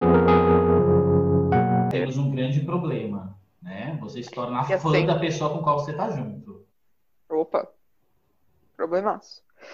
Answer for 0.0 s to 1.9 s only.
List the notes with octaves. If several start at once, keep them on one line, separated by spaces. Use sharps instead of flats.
F2 F3 B3 G#4
A#4
G#4
F#2 C#3 F3
B2 F#3 A#3 F#5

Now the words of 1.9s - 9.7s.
temos um grande problema, né? Você se torna fã assim- da pessoa com qual você tá junto. Opa, problemaço.